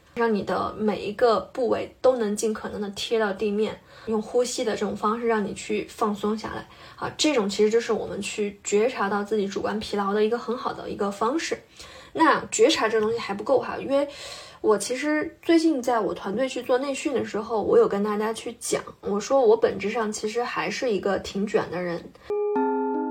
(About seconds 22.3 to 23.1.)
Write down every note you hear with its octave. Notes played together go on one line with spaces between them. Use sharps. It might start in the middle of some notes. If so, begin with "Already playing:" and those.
Already playing: G#4
C4 A5
D#4